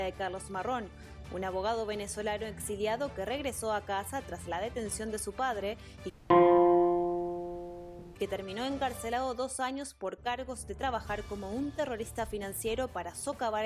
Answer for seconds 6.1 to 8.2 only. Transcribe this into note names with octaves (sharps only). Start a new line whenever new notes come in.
F3 F4 C6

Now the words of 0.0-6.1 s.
de Carlos Marrón, un abogado venezolano exiliado que regresó a casa tras la detención de su padre y